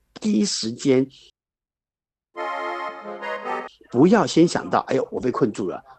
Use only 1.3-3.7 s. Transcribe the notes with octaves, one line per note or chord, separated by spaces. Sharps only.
C#4 F4 A4 D#5 C6
F3 G#3
B4 C#5 D#5 A#5 C6
F#3 B3 G4 A4 D#5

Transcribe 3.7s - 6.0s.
不要先想到，哎呦，我被困住了。